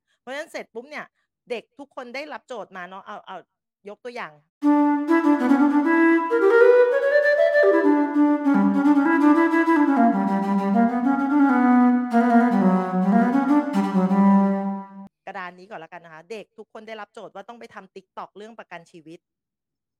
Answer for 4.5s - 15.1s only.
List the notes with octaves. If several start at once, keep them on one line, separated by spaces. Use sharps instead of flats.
D4
E4
D4
B3
C#4
D4
D4
E4
A#4
G4
A#4
B4
C#5
C#5
D5
D5
E5
D5
G4
E4
D4
D4
C#4
G3
C#4
D4
C#4
E4
D4
E4
E4
E4
D4
C#4
A#3
G3
G3
G3
G3
A#3
B3
C#4
C#4
D4
C#4
B3
A#3
B3
A#3
B3
G3
F#3
G3
A#3
B3
C#4
D4
G3
G3
F#3
G3